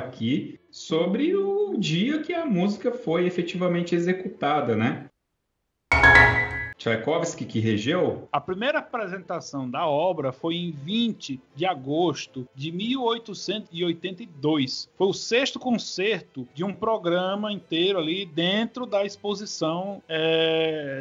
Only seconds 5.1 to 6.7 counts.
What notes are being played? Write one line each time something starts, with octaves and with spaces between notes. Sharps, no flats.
C#7
G#6
B6